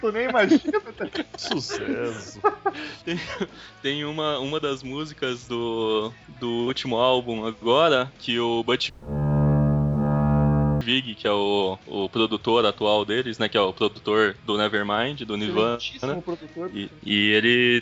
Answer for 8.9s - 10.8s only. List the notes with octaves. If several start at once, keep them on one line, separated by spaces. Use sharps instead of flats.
D2
D2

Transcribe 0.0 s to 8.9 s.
tu nem imagina. tá ligado? Sucesso. Tem, tem uma, uma das músicas do, do último álbum agora, que o Butch